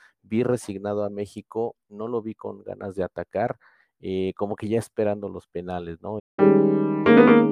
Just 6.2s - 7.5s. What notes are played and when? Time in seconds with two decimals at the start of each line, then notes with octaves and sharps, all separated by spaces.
6.38 D#3 G3 G#3 C#4 G#4
7.06 D#3 G#3 A#3 C#4 G#4
7.17 B3
7.27 A#3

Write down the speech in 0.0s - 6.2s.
vi resignado a México, no lo vi con ganas de atacar, eh, como que ya esperando los penales, ¿no?